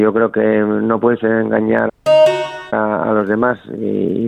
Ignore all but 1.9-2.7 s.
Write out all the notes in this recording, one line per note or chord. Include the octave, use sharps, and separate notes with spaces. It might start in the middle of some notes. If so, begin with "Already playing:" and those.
D#4
F#4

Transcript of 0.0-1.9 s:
yo creo que no puedes engañar